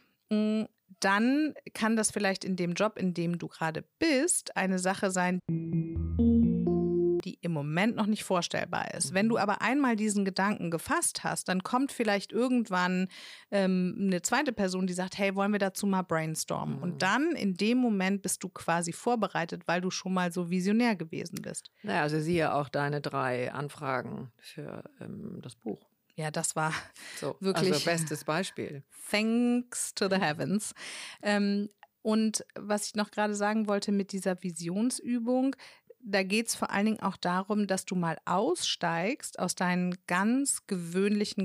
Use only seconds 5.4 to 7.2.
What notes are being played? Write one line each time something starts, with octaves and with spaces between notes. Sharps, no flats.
E3
E3
E2
A#3
F3
F4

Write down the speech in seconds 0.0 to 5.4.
Mm, dann kann das vielleicht in dem Job, in dem du gerade bist, eine Sache sein,